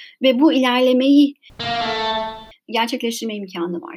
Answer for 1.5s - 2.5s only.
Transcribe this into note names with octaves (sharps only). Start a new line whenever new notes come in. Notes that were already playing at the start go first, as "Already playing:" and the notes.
A#3
A#3
A3